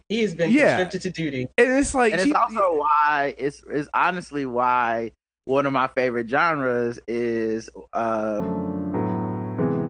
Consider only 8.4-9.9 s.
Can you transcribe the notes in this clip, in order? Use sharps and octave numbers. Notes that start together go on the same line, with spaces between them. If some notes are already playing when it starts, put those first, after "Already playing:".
Already playing: F#2 D3 F3 A3 D4
A2 F#3 B3
C3 E3 G#3 B3